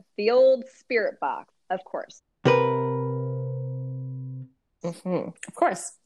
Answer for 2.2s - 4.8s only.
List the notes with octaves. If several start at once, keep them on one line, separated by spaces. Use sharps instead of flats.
C3 A#4 B4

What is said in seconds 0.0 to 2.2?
The old spirit box, of course.